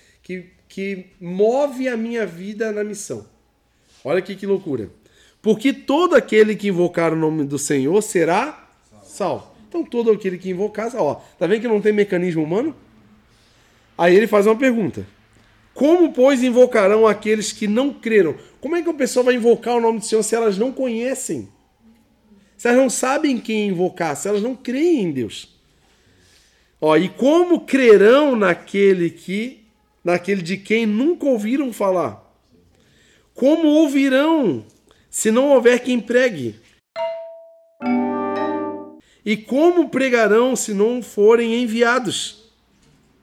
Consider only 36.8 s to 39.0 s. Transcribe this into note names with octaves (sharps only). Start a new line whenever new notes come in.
E5 A#5
G#2 B3 D4 G4 F#5
D#4 D#5 A5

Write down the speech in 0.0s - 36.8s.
que, que move a minha vida na missão. Olha aqui que loucura. Porque todo aquele que invocar o nome do Senhor será salvo. Então todo aquele que invocar, ó, tá vendo que não tem mecanismo humano? Aí ele faz uma pergunta. Como, pois, invocarão aqueles que não creram? Como é que o pessoal vai invocar o nome do Senhor se elas não conhecem? Se elas não sabem quem invocar, se elas não creem em Deus. Ó, e como crerão naquele que naquele de quem nunca ouviram falar? Como ouvirão se não houver quem pregue?